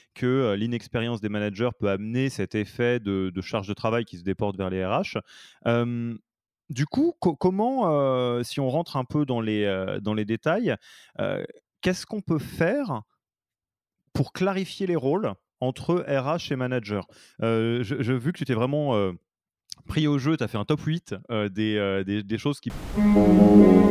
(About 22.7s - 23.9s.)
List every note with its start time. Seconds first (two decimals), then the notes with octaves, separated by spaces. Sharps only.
22.93 G#3
23.15 G#2
23.23 F#3
23.38 G#2
23.52 G#3
23.60 F#2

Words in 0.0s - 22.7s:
que euh, l'inexpérience des managers peut amener cet effet de, charge de travail qui se déporte vers les RH. du coup, comment, si on rentre un peu dans les, dans les détails, qu'est-ce qu'on peut faire pour clarifier les rôles entre RH et manager? Je, je, Vu que tu étais vraiment pris au jeu, tu as fait un top 8 euh, euh, des, des, choses qui